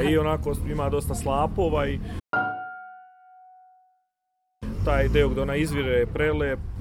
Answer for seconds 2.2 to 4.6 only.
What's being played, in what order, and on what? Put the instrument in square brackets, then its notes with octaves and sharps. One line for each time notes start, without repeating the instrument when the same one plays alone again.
[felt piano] F#5 F6